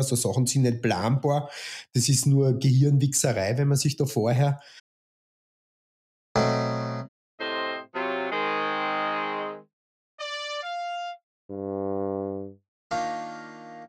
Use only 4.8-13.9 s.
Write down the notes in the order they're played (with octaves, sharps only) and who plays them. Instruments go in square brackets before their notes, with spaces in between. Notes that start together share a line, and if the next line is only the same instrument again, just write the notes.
[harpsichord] B2 F#3 A3 C4
[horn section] A2 C3 C4 C5 D#5
C3 F#3 F4
D#3 G#3 C4
[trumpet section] D5
F5
[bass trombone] G2
[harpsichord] D#3 A#3 D4 F4 C5 C#5